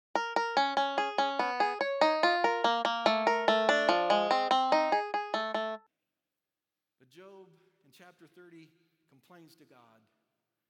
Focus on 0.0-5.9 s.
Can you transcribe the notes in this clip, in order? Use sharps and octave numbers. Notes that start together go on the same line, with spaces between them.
A#4
A#4
C#4
C#4
G#4
C#4
B3
G#4
C#5
D#4
F4
A#4
A#3
A#3
A3
A#4
A3
D4
F3
G#3
C4
C4
D#4
G#4
G#4
A3
A3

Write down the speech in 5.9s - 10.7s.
But Job in chapter 30 complains to God.